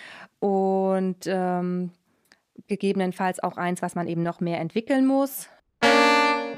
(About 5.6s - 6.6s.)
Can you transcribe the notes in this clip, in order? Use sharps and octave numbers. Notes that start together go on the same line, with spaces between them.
A#3 C#4 D4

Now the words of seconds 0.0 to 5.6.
und ähm, gegebenenfalls auch eins, was man eben noch mehr entwickeln muss.